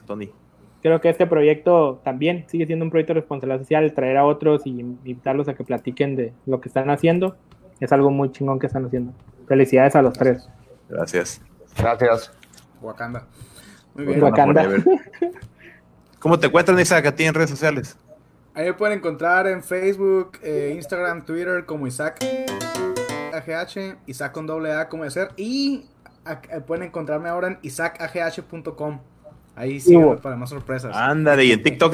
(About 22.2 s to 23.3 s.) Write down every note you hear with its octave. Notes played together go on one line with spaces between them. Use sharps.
C4
G2
E4
F#2
B4
D3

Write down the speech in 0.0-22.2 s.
Tony. creo que este proyecto también sigue siendo un proyecto de responsabilidad social, traer a otros y invitarlos a que platiquen de lo que están haciendo. Es algo muy chingón que están haciendo. Felicidades a los tres. Gracias. Gracias. Wakanda. Muy bien. Wakanda. Forever. ¿Cómo te encuentran, Isaac, a ti en redes sociales? Ahí me pueden encontrar en Facebook, eh, Instagram, Twitter como Isaac